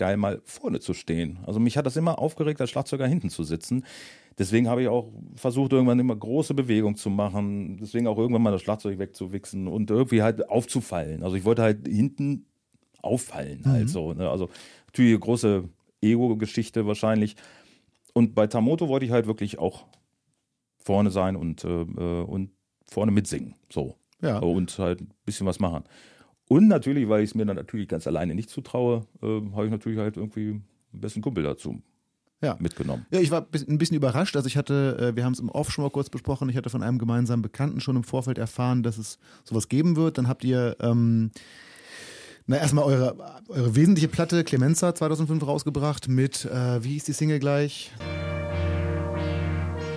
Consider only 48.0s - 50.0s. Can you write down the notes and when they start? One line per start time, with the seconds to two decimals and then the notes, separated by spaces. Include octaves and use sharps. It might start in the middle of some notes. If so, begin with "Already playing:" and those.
Already playing: F2 D#3 A#3 D5
48.48 F2 D#3 A#3
49.12 F2 D#3 A#3
49.75 D#3 A#3 A#4